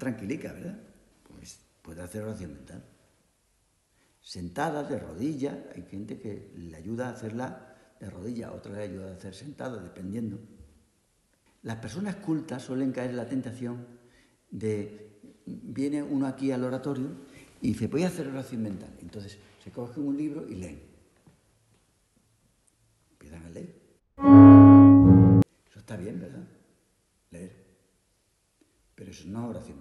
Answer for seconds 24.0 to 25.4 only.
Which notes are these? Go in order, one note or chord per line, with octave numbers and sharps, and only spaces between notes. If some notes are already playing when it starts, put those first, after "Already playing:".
G#2 C#4
A1 F#2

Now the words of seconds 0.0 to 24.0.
tranquilica, ¿verdad? Pues puede hacer oración mental. Sentada, de rodilla, hay gente que le ayuda a hacerla de rodilla, otra le ayuda a hacer sentada, dependiendo. Las personas cultas suelen caer en la tentación de, viene uno aquí al oratorio y dice, voy a hacer oración mental. Entonces se cogen un libro y leen. Empiezan a leer.